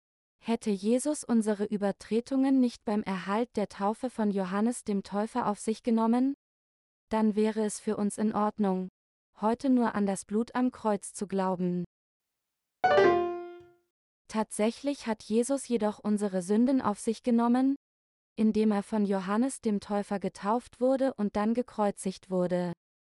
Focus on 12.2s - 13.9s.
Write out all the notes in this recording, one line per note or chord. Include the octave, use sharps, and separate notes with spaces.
F#5
D5
G4
F4